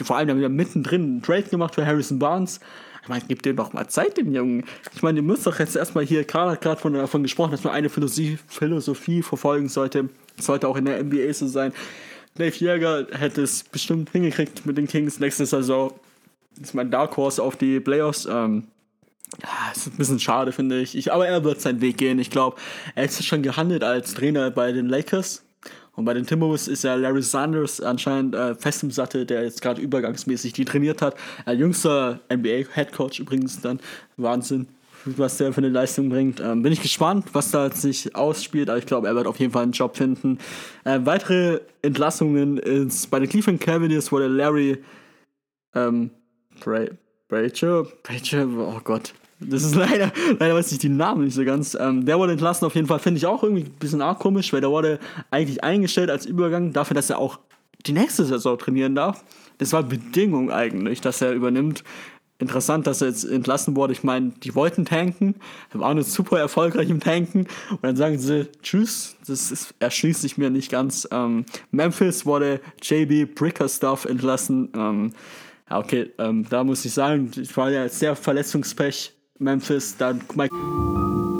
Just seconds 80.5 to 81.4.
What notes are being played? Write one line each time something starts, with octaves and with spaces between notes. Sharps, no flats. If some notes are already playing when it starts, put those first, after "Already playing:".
Already playing: F3 D6
D3
G2
G2 D#6
F3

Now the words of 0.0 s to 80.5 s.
Vor allem haben wir mittendrin einen Trade gemacht für Harrison Barnes. Ich meine, gib dem doch mal Zeit, den Jungen. Ich meine, ihr müsst doch jetzt erstmal hier, hat gerade davon gesprochen, dass man eine Philosophie, Philosophie verfolgen sollte. Das sollte auch in der NBA so sein. Dave Jäger hätte es bestimmt hingekriegt mit den Kings nächste Saison. Das ist mein Dark Horse auf die Playoffs. Ähm, ja, ist ein bisschen schade, finde ich. ich. Aber er wird seinen Weg gehen. Ich glaube, er ist schon gehandelt als Trainer bei den Lakers. Und bei den Timberwolves ist ja Larry Sanders anscheinend äh, fest im Sattel, der jetzt gerade übergangsmäßig die trainiert hat. Äh, jüngster NBA-Headcoach übrigens dann. Wahnsinn, was der für eine Leistung bringt. Ähm, bin ich gespannt, was da sich ausspielt. Aber ich glaube, er wird auf jeden Fall einen Job finden. Äh, weitere Entlassungen ist bei den Cleveland Cavaliers wurde Larry ähm, Bray, Bracher, Bracher, oh Gott, das ist leider, leider weiß ich die Namen nicht so ganz. Ähm, der wurde entlassen, auf jeden Fall finde ich auch irgendwie ein bisschen arg komisch, weil der wurde eigentlich eingestellt als Übergang dafür, dass er auch die nächste Saison trainieren darf. Das war Bedingung eigentlich, dass er übernimmt. Interessant, dass er jetzt entlassen wurde. Ich meine, die wollten tanken, waren jetzt super erfolgreich im Tanken und dann sagen sie Tschüss. Das ist, erschließt sich mir nicht ganz. Ähm, Memphis wurde JB Brickerstuff entlassen. Ähm, ja, okay, ähm, da muss ich sagen, ich war ja sehr Verletzungspech Memphis, dann Mike